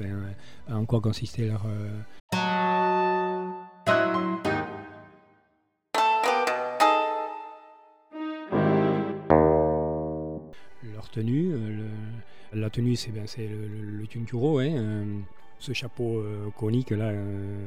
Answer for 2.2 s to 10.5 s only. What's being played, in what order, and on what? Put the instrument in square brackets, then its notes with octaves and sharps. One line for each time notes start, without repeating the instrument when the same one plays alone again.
[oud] F#3 [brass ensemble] D#5 A5
[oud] F#3 E4 D#5 [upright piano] E5 C6 F#6
[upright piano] C6
[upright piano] D#2 G#2 [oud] D#4 G4
[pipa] A3 A4
A#3 B3 G4
B2
D#4 G#4 A4
[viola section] D#4
[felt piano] G#1 D#3 [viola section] G3 G#3 E4
[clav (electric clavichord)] D#2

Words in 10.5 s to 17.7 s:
leur tenue. la tenue, c'est ben, le, le, hein, ce chapeau conique là,